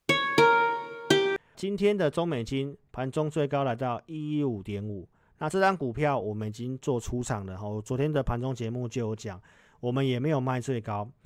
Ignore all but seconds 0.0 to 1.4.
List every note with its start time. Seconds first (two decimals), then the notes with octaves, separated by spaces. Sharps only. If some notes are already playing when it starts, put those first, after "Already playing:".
0.09 C#5
0.38 A#4
1.10 G4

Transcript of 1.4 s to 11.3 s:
今天的中美金盘中最高来到一一五点五，那这张股票我们已经做出场了。哦，昨天的盘中节目就有讲，我们也没有卖最高。